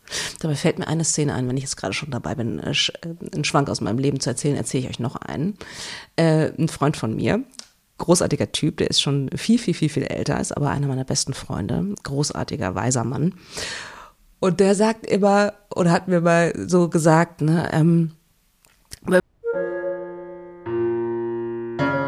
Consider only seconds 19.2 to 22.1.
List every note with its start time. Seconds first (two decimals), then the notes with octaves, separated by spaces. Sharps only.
19.44 A#4
19.53 F3 C#5
20.66 A#2
21.79 C#3 D5
21.92 C#5